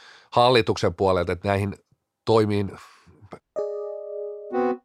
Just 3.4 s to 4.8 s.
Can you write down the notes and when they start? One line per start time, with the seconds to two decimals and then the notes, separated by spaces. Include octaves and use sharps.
3.56 G#4 D5 D#5
4.53 B3 C4 F#4